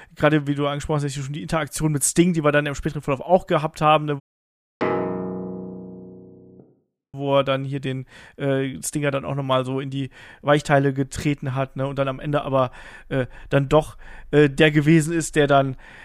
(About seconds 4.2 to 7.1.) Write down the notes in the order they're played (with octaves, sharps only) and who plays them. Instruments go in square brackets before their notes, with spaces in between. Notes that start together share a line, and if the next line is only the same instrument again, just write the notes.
[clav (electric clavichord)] B1 F#2 E3 G#3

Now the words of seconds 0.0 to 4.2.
gerade wie du angesprochen hast, schon die Interaktion mit Sting, die wir dann im späteren Verlauf auch gehabt haben, ne?